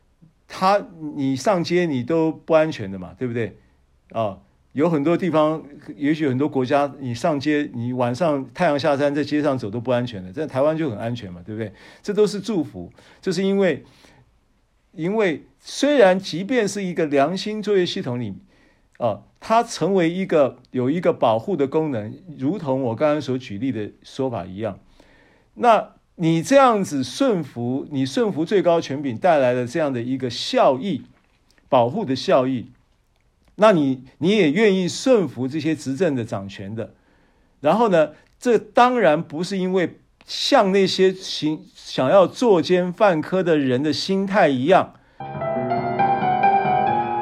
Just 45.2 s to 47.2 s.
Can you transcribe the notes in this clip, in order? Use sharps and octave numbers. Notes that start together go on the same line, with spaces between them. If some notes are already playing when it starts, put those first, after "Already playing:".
Already playing: C#2 G5
C#2
E5
B2
F5
C#2
C#2 G5
C#2 F#5
G3 G5
C#2 F#5
A#2 G#5